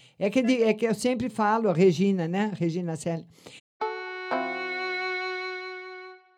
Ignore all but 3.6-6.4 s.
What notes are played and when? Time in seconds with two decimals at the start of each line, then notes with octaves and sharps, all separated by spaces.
3.81 F#4 A4
4.31 F3 C4 E4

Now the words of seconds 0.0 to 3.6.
é que, é que eu sempre falo, a Regina, né? Regina Célia.